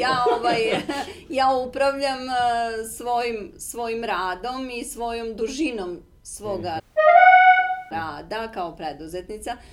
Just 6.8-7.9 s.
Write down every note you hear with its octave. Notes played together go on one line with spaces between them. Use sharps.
D#5
F5
F#5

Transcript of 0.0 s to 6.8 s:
ja, ovaj, ja upravljam uh, svojim, svojim radom i svojom dužinom svoga Mhm.